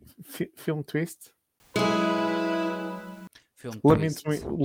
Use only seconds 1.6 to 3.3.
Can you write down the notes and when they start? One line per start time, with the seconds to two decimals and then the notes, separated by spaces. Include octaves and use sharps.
1.76 F#3 G#3 E4 G#4 B4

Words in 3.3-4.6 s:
Filme Lamento, Twist. mui-